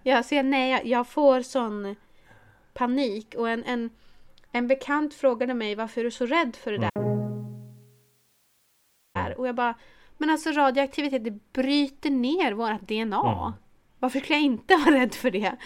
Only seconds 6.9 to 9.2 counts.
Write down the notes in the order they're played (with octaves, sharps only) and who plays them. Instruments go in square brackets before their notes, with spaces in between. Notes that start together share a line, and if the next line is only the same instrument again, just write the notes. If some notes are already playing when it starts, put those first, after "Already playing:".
[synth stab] B2 G#3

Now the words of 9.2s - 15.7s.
där? Och jag bara, men alltså radioaktivitet det bryter ner vårt DNA. Mm. Varför skulle jag inte vara rädd för det?